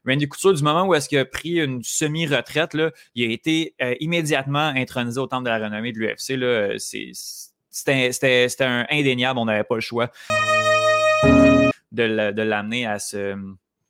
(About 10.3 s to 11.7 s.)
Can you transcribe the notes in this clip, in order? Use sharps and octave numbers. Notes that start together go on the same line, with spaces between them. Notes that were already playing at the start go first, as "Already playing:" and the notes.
Already playing: A2 D#5
E2 B2 G#3 C#4